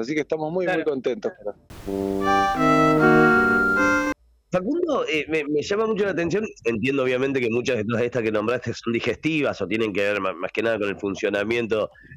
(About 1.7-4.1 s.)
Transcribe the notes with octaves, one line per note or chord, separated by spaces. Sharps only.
G2
D5 G5
D#3 C4 E5
A#3 F#4 F6
G2
D4 C5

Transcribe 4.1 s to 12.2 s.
Facundo, me, llama mucho la atención, entiendo obviamente que muchas de todas estas que nombraste son digestivas o tienen que ver más, que nada con el funcionamiento